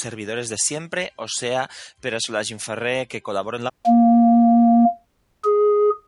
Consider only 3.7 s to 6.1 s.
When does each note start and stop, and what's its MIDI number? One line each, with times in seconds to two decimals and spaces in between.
3.87 4.85 58
5.44 5.90 68